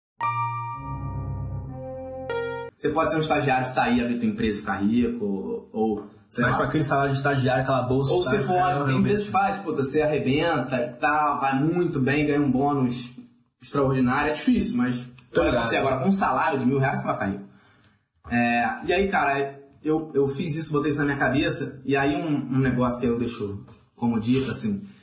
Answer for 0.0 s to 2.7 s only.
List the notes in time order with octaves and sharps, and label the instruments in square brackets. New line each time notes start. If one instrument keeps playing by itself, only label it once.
[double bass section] A#2 [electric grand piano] A#5 D6
[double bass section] G1 C2 C#3
F1 C3 C4
[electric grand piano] A#4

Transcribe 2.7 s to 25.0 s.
Você pode ser um estagiário, sair, abrir tua empresa e ficar rico, ou... ou Mas com aquele salário de estagiário, aquela bolsa Ou de você pode, tem empresa que faz, puta, você arrebenta e tal, vai muito bem, ganha um bônus extraordinário, é difícil, mas Tô ligado. você agora com um salário de mil reais você vai ficar rico. É, e aí, cara, eu, eu fiz isso, botei isso na minha cabeça, e aí um, um negócio que eu deixo como dica, assim,